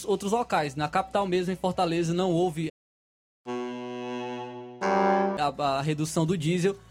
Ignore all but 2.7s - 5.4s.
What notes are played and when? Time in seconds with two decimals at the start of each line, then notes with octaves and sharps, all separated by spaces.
3.47 B2
4.82 F#2 G3